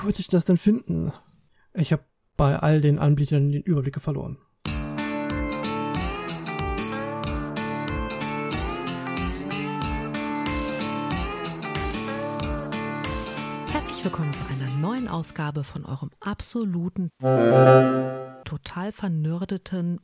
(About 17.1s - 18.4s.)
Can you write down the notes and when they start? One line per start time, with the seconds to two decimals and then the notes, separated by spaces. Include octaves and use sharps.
17.22 C3
17.36 A#2
17.51 C3
17.65 C3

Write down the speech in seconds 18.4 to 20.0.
total vernördeten